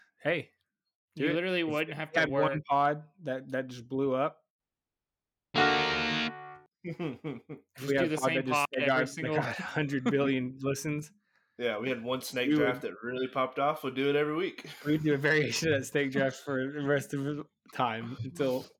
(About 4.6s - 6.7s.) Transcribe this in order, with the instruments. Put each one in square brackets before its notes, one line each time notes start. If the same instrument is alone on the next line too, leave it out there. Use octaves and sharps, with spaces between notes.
[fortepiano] D3 F#4 F6 [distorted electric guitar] A#3 D#4